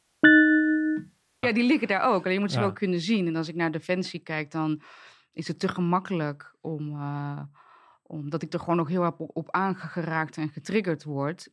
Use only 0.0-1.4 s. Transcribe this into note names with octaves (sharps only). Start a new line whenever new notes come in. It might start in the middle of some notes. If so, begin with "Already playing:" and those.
D#4 F#6 A6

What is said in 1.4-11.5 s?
ja. die liggen daar ook. En je moet ze wel kunnen zien. En als ik naar Defensie kijk, dan is het te gemakkelijk om, eh, omdat ik er gewoon nog heel erg op, op aangeraakt en getriggerd word.